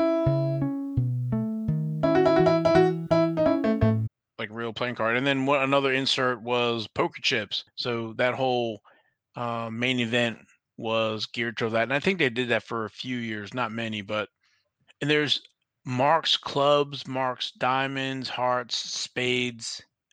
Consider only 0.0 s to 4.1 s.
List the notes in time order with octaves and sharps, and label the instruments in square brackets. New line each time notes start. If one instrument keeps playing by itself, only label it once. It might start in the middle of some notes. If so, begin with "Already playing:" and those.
Already playing: [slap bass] C#4 [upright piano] E4
[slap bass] C#3
C#4
B2
A3
D#3
[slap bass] C#4 [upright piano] E4
[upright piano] F#4
E4
[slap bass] E3 [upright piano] F#4
[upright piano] E4
E4
[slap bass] E3 [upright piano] F#4
[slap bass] E3 [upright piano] E4
[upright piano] D#4
[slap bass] C#4 [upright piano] E4
[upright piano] A3
[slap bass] A2 [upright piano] A3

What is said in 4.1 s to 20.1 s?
like real playing card. And then what another insert was poker chips. So that whole uh, main event was geared to that, and I think they did that for a few years, not many, but and there's marks clubs, marks diamonds, hearts, spades.